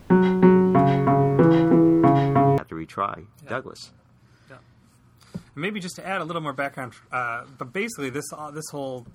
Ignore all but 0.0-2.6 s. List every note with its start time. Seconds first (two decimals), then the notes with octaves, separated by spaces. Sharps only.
0.10 F#3
0.43 F#3
0.75 C#3
1.07 C#3
1.39 E3
1.71 E3
2.03 C#3
2.35 C#3